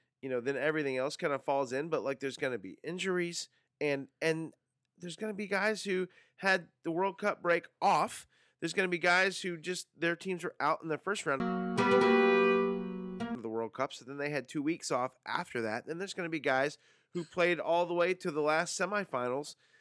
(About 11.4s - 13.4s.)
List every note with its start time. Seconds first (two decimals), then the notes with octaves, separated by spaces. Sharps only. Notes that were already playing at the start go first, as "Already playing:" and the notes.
Already playing: F#3 A#3
11.78 G3 B3 G4 B4
11.91 B3
12.01 F#3 A#3
13.20 A#3